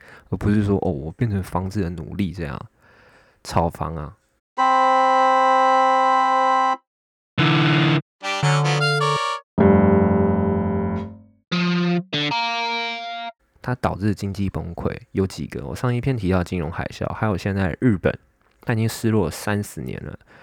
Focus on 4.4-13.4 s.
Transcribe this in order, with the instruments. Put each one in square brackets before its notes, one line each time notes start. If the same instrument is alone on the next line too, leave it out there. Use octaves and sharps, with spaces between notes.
[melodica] C4 C5 B5
[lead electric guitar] D3 E3
[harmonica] G3 D4 G4
[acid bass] D3 [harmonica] F#3 C#4
[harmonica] F3 F#3 B3
F5 F6
A#4 C#5 D5
[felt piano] F1 G2
[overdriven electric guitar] F3
D3
F5 A#5